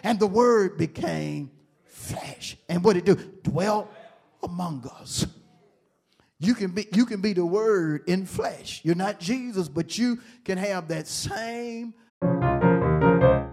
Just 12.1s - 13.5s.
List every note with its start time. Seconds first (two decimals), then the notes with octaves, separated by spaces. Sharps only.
12.22 C#3 F3 C#4
12.41 C#2 F4
12.61 C#3 F3 A#4
12.81 D#2
13.01 C#3 A#4
13.05 F3
13.21 C#2 C5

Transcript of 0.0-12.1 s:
And the Word became flesh. And what it do? Dwell among us. You can be you can be the word in flesh. You're not Jesus, but you can have that same